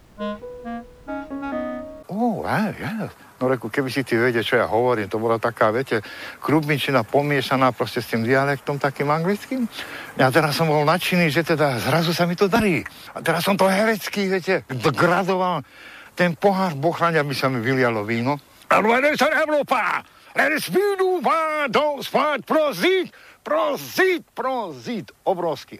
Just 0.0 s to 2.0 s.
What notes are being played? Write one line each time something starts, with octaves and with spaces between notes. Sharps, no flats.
G#3 A#4
B4
A#3
C#4 D#4
C#4
C#4
B3 D#4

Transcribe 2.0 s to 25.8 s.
oh, yeah, yeah. No reku, keby si ty vedel, čo ja hovorím, to bola taká, viete, krupničina pomiešaná proste s tým dialektom takým anglickým. Ja teraz som bol nadšený, že teda zrazu sa mi to darí. A teraz som to herecký, viete, gradoval. Ten pohár bochrania by sa mi vylialo víno. Európa, vínu, do spát, prosím, Prozit, prozit, obrovský